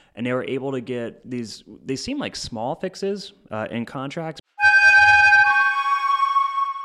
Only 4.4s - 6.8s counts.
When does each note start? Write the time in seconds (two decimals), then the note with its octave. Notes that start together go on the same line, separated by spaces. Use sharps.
4.59 G#5 G6
5.45 C#6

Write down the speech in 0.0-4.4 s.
And they were able to get these, they seem like small fixes uh, in contracts,